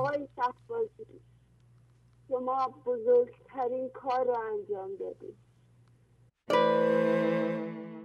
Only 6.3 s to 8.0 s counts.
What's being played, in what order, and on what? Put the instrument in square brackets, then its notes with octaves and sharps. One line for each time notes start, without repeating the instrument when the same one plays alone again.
[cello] E3 A3 [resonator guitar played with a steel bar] B4 D5 [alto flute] C5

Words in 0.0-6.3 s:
آقای شهبازی. شما بزرگترین کار رو انجام دادید.